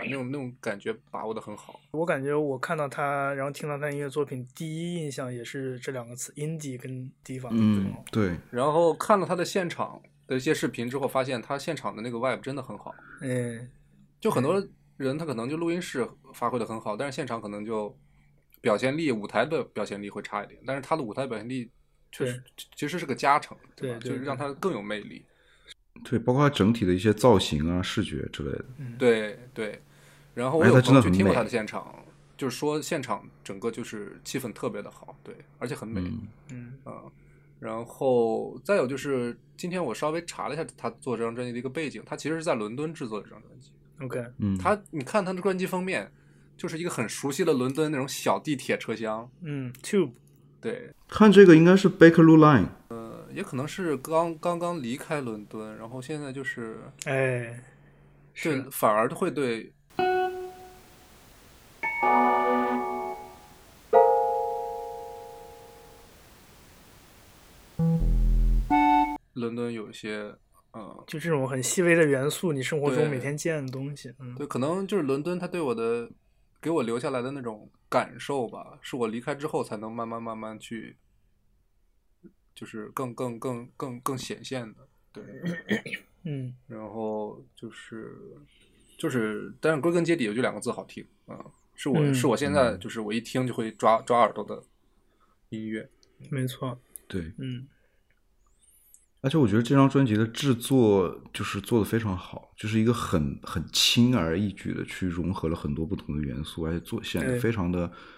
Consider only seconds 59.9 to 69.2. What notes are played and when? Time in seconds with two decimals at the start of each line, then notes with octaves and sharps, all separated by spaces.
59.99 F#4
61.83 A5 A#5 C#7
62.03 F#3 A3 B3 D5 G#5
63.93 A4 A#4 C5 F5 G#5 A#5
67.79 E3
68.00 E1
68.71 D4 F#5 A5